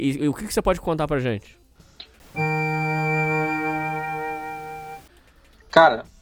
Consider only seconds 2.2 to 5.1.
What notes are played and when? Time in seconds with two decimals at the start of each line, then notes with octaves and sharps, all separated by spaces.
2.36 D#3 A#4 G5 D7